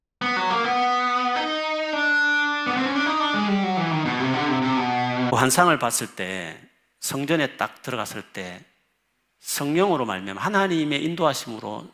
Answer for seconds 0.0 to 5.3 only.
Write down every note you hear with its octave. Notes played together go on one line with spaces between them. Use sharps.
B3
F#3
A#3
B3
D#4
D4
B3
C4
C#4
D4
D#4
D4
G#3
G3
F#3
E3
D#3
B2
C3
D3
C3
C3
B2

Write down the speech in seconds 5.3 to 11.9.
환상을 봤을 때 성전에 딱 들어갔을 때 성령으로 말면 하나님의 인도하심으로